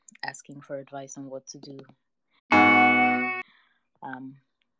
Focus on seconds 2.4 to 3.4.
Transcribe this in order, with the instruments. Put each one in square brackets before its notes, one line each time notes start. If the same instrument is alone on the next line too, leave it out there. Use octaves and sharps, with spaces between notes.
[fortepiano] G#2 [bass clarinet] B3 [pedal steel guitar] F#4